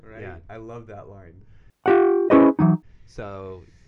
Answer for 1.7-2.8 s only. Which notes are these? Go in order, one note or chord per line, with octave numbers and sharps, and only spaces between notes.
F4 G4 F#5
C#4 E4 G#4 B4 C5 D#5
E3 F#3 D#4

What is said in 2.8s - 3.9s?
So,